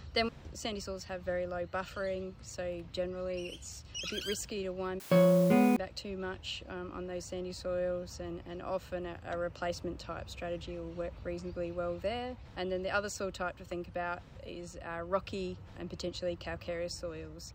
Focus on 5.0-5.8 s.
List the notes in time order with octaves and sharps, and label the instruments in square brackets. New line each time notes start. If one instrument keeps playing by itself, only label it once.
[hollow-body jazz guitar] F3 C#5
G#3 B3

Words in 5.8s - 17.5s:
back too much um, on those sandy soils, and, and often a, a, replacement type strategy will work reasonably well there. And then the other soil type to think about is rocky and potentially calcareous soils.